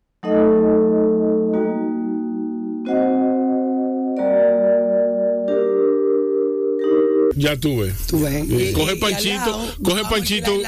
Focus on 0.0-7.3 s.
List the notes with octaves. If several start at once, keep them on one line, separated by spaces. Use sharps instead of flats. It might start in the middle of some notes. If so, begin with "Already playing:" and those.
F#3 A3 D#4 A4 D#5
G3 A#3 D#4 F#4
C4 F#4 C5 D#5 F#5
G3 A#3 F#4 A#4 D5
D4 G4 A#4
D#4 G4 A#4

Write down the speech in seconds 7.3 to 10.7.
ya tuve. Tú ves. Y- coge Panchito, lado, coge Panchito,